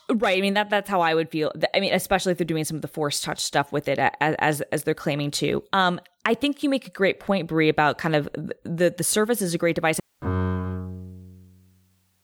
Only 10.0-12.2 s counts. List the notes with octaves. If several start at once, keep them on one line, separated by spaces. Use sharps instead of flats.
F#2